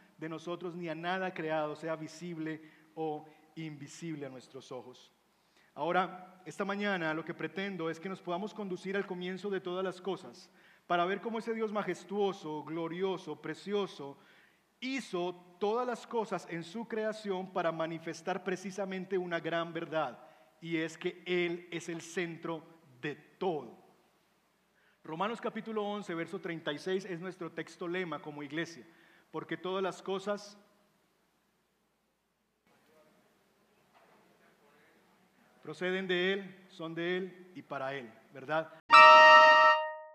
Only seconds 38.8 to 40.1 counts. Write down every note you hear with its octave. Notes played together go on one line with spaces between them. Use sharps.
D#5 A#5 D6 E6